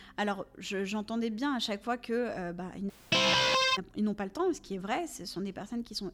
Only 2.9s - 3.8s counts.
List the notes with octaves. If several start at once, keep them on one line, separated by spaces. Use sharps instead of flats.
E4 C5
C5 B5
C5